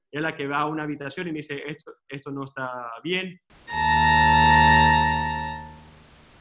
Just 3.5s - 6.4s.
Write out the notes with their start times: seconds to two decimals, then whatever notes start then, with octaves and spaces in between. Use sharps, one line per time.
3.72 D#2 A5 A#5 A#6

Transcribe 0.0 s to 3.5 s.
Es la que va a una habitación y me dice, esto, esto no está bien,